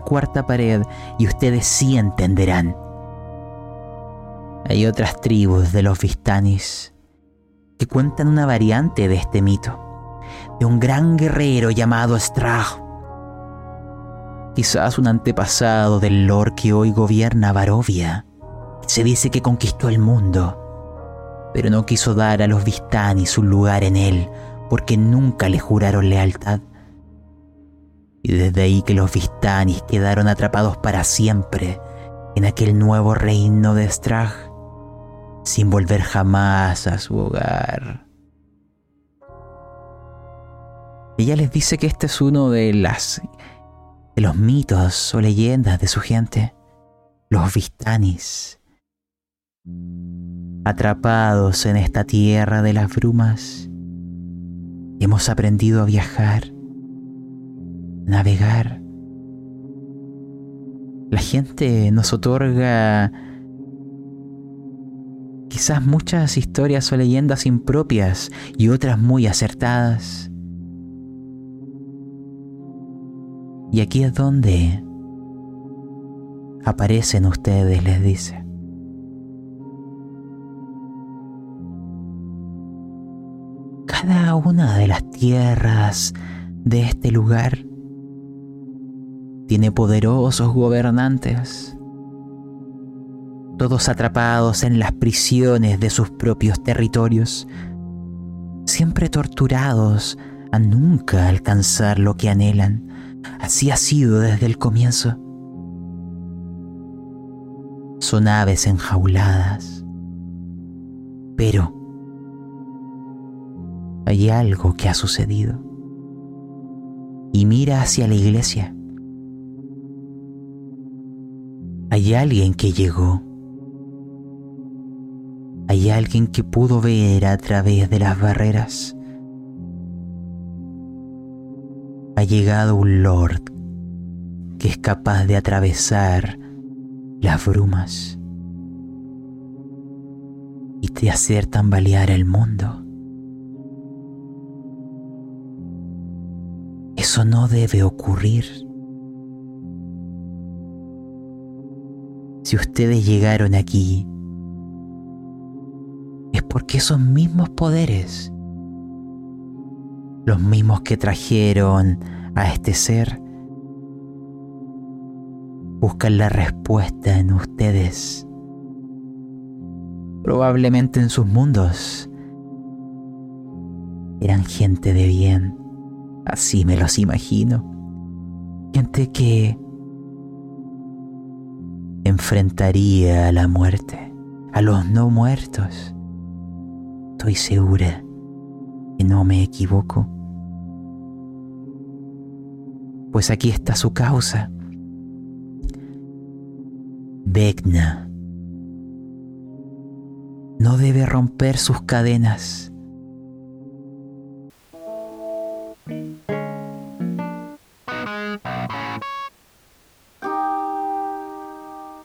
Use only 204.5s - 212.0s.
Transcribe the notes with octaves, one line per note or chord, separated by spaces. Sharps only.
E3
A3
E3
G4
D#3 A#3 D#4
D3 G#3 C#4
F3 A#3
D4
B3 D#4
G#3
B1
A2 C#4
C#5
D#4 G4 G5